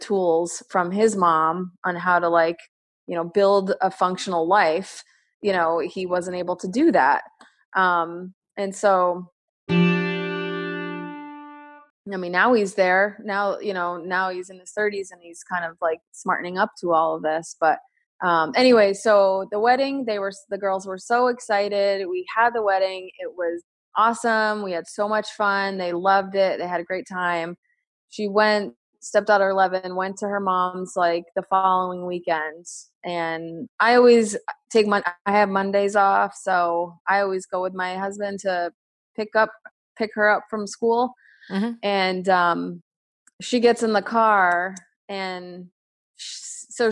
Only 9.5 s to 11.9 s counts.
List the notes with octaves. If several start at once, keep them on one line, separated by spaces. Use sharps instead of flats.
F3 D4 G4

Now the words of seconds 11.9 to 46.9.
i mean now he's there now you know now he's in his 30s and he's kind of like smartening up to all of this but um, anyway, so the wedding, they were the girls were so excited. We had the wedding. It was awesome. We had so much fun. They loved it. They had a great time. She went, stepdaughter Eleven went to her mom's like the following weekend, and I always take my I have Mondays off, so I always go with my husband to pick up pick her up from school, mm-hmm. and um, she gets in the car and. She, so